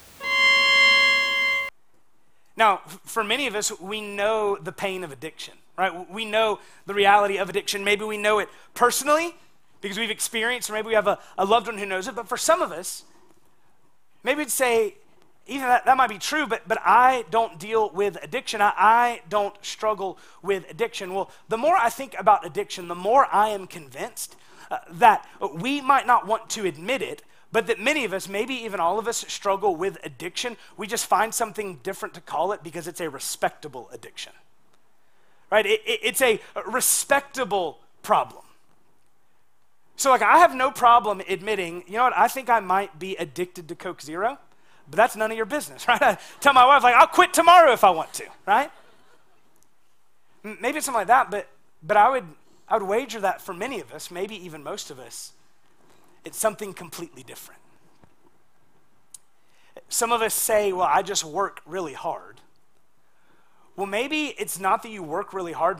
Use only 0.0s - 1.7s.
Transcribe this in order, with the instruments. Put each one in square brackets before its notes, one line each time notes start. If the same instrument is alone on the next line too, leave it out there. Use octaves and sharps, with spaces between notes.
[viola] C#5 C6